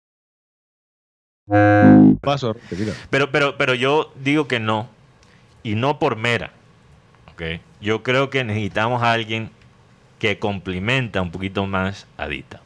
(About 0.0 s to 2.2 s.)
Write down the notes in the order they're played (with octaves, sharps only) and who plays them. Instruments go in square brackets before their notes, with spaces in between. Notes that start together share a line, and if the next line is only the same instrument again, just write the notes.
[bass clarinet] G#2
[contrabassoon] G#1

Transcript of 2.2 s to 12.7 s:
paso. Pero, pero, pero yo digo que no. Y no por mera. ¿ok? Yo creo que necesitamos a alguien que complementa un poquito más a Dita.